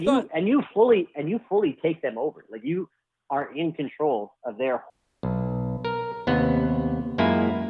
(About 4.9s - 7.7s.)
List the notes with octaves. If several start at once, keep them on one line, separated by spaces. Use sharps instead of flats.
B1
A#4
D#2 C3 B3
F#2 G#3 A#3 E4 F4 G#5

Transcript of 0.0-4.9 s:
and thought, you, and you fully and you fully take them over. Like you are in control of their